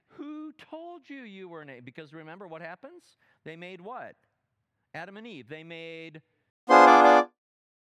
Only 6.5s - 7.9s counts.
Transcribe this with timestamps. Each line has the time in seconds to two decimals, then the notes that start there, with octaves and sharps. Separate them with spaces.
6.69 B3 D4 F4 G#4 C5 C6
6.87 D5 D6
7.04 D5 D6